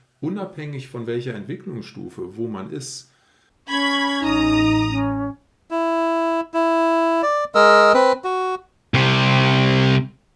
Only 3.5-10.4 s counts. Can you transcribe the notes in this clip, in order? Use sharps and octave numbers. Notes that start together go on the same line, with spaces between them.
C#4 B5 C#6 G#6
A1 D#4 A#5 D#6
C#4
E4
E4
D5
G#3 A#4 D#5 E6
C4 B4
F#4
C2 C3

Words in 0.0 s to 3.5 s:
unabhängig von welcher Entwicklungsstufe, wo man ist,